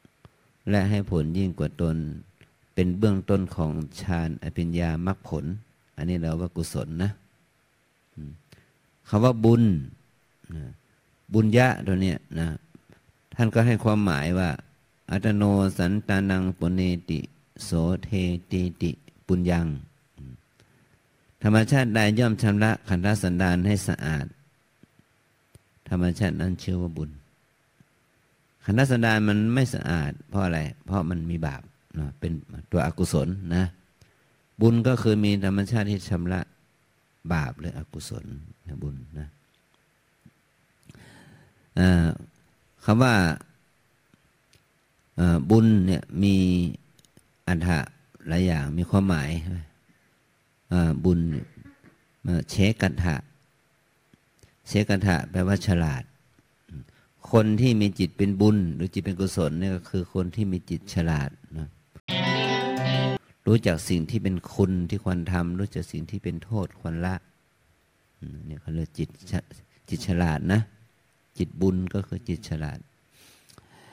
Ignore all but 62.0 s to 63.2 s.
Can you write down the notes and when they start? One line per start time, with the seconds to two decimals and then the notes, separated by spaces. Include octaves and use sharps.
62.10 C3 F#3
62.23 B3 G4
62.35 A3
62.44 G3 B3
62.61 C4
62.77 C3
62.86 G3
62.94 G4